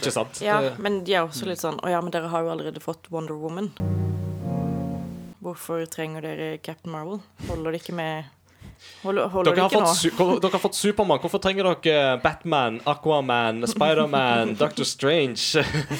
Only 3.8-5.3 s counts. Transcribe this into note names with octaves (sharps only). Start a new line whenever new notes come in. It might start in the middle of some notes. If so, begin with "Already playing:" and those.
Already playing: G2 D#3 F#3
F2 C#3 F3 A#3 C#4